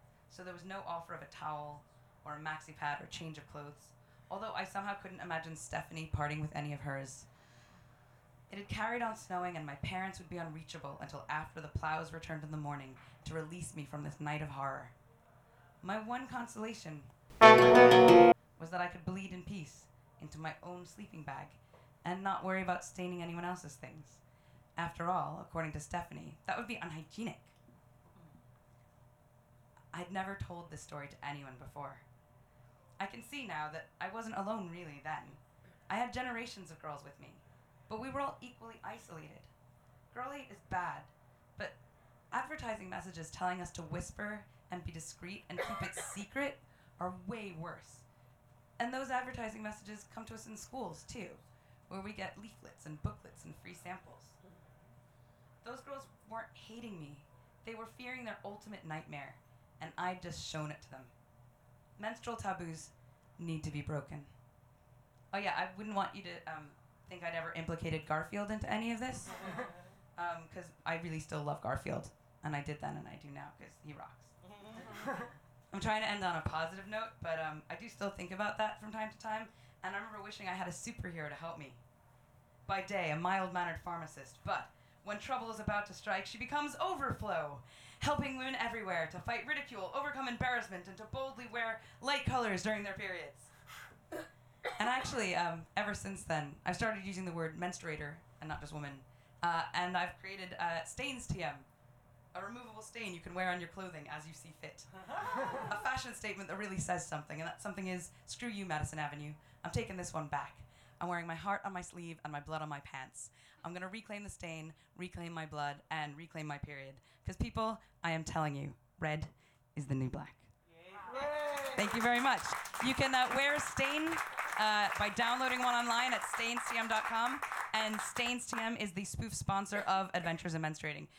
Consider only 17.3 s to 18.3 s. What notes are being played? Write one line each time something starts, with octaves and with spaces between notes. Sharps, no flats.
B2 A3
F#3 A#3
B2 B3
F#3 A#3
F3